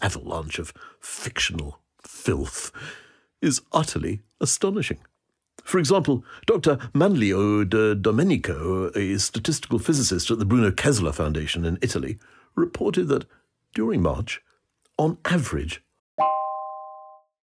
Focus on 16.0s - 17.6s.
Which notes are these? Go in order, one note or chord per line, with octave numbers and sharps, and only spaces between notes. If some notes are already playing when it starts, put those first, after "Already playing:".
D#5 G5 C6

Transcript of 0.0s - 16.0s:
avalanche of fictional filth is utterly astonishing. For example, Dr. Manlio de Domenico, a statistical physicist at the Bruno Kessler Foundation in Italy, reported that during March, on average,